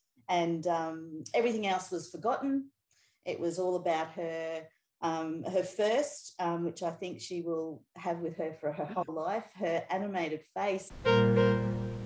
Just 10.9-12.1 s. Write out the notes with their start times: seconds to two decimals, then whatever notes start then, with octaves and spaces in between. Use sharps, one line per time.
11.05 A#2 G3 A#4 C5
11.36 A#4 C5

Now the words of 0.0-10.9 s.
And um, everything else was forgotten. It was all about her um, her first, um, which I think she will have with her for her whole life, her animated face.